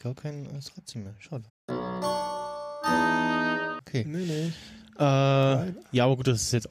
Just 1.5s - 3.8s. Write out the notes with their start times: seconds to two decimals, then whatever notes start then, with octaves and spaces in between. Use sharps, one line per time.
1.69 B1
2.02 D4 C#6
2.84 E2 D#4 D#5 A5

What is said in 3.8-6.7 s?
Okay. nee, nee. Äh, ja, aber gut, das ist jetzt